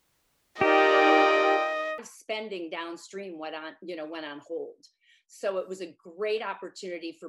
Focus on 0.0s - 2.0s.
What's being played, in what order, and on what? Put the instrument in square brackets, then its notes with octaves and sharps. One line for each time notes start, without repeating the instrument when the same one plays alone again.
[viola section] D#4 A#4 D5 [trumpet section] F4 A4 G5 [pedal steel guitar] G4 [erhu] D#5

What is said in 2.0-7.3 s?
of spending downstream went on, you know, went on hold so it was a great opportunity for